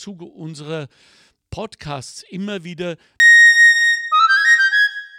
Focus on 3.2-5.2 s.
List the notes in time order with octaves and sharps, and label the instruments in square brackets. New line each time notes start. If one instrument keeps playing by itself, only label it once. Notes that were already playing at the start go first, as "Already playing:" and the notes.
Already playing: [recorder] A#6
D#6
E6
G6
G#6
A#6
G6
G#6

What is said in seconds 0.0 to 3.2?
Zuge unserer Podcasts immer wieder